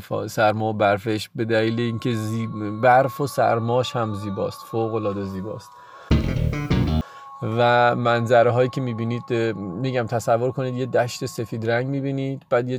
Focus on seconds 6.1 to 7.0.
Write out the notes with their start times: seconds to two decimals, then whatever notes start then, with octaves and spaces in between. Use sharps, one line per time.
6.11 D2 A2 C3 D#3
6.23 F1 C3
6.36 D#1
6.53 D3
6.70 B1 F#2 A#2 D3
6.87 D#2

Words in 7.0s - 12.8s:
و منظره هایی که می‌بینید میگم تصور کنید یه دشت سفید رنگ می‌بینید بعد یه